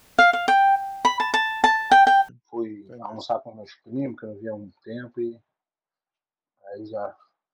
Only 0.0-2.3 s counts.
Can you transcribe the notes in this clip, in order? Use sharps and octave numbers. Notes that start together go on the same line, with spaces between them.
F5
F5
G5
B5
A5
A5
A5
G5
G5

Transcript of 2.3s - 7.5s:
fui Entendi. almoçar com meus primos, que eu não via há um tempo, e aí já,